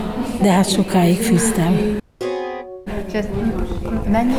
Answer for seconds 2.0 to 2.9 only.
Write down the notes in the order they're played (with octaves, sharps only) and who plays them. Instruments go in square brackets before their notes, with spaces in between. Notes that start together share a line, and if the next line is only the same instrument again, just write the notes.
[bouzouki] B3 C4 G#4 [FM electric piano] F#4 C#5